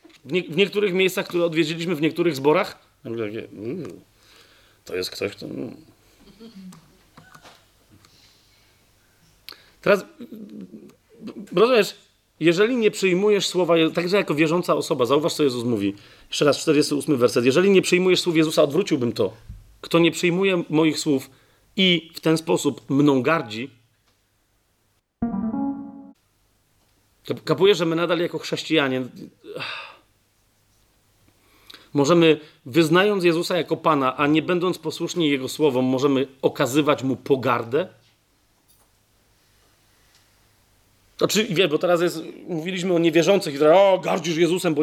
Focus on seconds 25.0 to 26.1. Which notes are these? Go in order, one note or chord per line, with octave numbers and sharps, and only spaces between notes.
A#3
G3
A3
C#4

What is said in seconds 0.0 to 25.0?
W, nie, w niektórych miejscach, które odwiedziliśmy, w niektórych zborach? Mm, to jest ktoś, kto... Mm. Teraz, rozumiesz, jeżeli nie przyjmujesz słowa, także jako wierząca osoba, zauważ, co Jezus mówi. Jeszcze raz, 48 werset. Jeżeli nie przyjmujesz słów Jezusa, odwróciłbym to. Kto nie przyjmuje moich słów i w ten sposób mną gardzi,